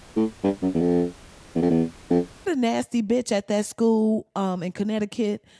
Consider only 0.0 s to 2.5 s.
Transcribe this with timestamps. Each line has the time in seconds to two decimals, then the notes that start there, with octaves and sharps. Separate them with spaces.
0.16 A2
0.44 G2
0.62 F#2
0.75 E2
0.81 F2
1.56 E2
1.62 F2
1.70 E2
2.10 F2